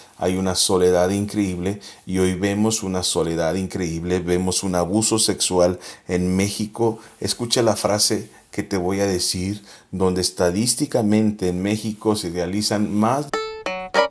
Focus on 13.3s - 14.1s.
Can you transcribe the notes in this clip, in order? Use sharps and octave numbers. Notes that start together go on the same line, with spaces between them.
A4
F#3
C#4 A#4 C#5 D5 B5